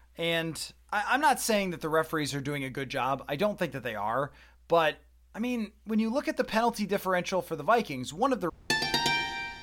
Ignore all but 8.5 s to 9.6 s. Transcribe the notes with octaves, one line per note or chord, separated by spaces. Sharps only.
A5
G5
A#5
G5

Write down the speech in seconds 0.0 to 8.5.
And I, am not saying that the referees are doing a good job. I don't think that they are. But I mean, when you look at the penalty differential for the Vikings, one of the